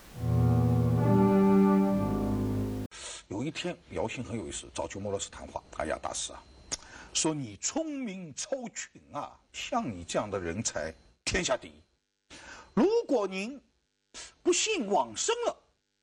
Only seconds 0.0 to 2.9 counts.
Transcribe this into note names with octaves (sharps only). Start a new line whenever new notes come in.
E2 A#2
G3 D4
G#1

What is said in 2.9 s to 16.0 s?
有一天，姚兴很有意思，找鸠摩罗什谈话。哎呀，大师啊，说你聪明超群啊，像你这样的人才，天下第一。如果您不幸往生了，